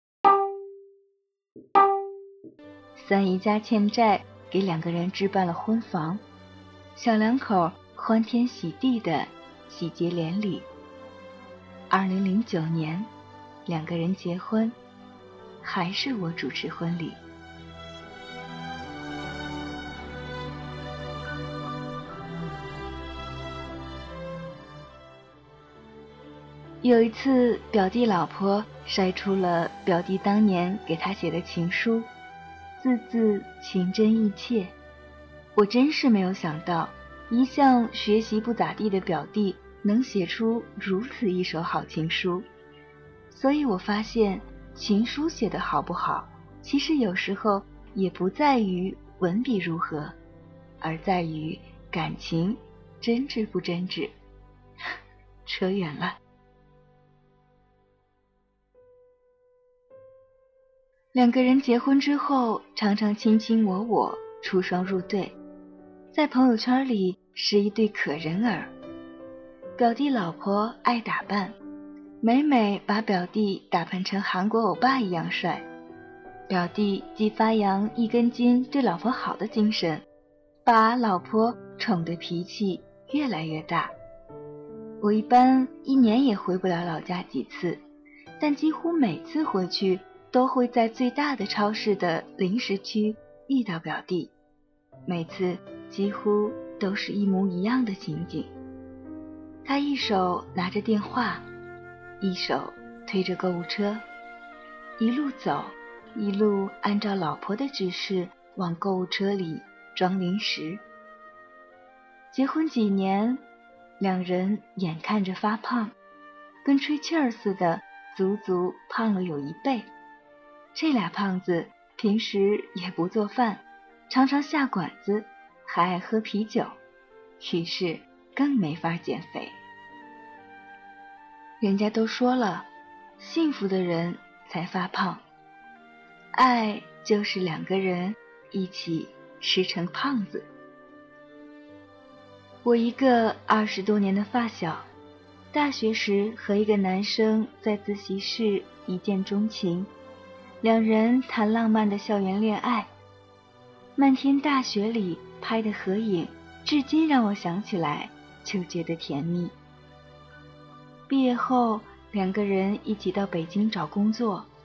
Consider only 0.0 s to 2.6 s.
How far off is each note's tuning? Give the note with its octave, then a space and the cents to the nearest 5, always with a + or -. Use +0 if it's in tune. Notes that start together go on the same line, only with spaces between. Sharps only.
G4 +15
G4 +10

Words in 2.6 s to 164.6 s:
三姨家欠债。给两个人置办了婚房，小两口欢天喜地的喜结连理。二零零九年，两个人结婚，还是我主持婚礼。有一次，表弟老婆晒出了表弟当年给他写的情书。字字情真意切，我真是没有想到，一向学习不咋地的表弟能写出如此一首好情书。所以我发现，情书写的好不好，其实有时候也不在于文笔如何，而在于感情真挚不真挚。扯远了。两个人结婚之后，常常卿卿我我，出双入对，在朋友圈里是一对可人儿。表弟老婆爱打扮，每每把表弟打扮成韩国欧巴一样帅。表弟既发扬一根筋对老婆好的精神，把老婆宠的脾气越来越大。我一般一年也回不了老家几次，但几乎每次回去。都会在最大的超市的零食区遇到表弟，每次几乎都是一模一样的情景。他一手拿着电话，一手推着购物车，一路走，一路按照老婆的指示往购物车里装零食。结婚几年，两人眼看着发胖，跟吹气儿似的，足足胖了有一倍。这俩胖子平时也不做饭，常常下馆子，还爱喝啤酒，于是更没法减肥。人家都说了，幸福的人才发胖，爱就是两个人一起吃成胖子。我一个二十多年的发小，大学时和一个男生在自习室一见钟情。两人谈浪漫的校园恋爱，漫天大雪里拍的合影，至今让我想起来就觉得甜蜜。毕业后，两个人一起到北京找工作，